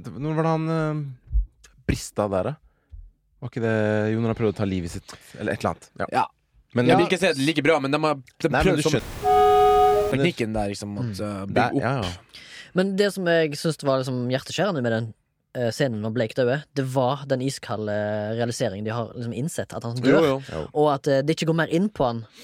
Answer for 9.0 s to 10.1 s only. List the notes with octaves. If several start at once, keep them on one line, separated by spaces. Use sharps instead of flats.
G#4 F#5
D#5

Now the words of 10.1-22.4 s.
teknikken der, liksom. At, uh, det, opp. ja, ja. Men det som jeg syns var liksom hjerteskjærende med den eh, scenen når Blake døde, det var den iskalde realiseringen de har liksom innsett, at han dør. Jo, jo. Og at det ikke går mer inn på han.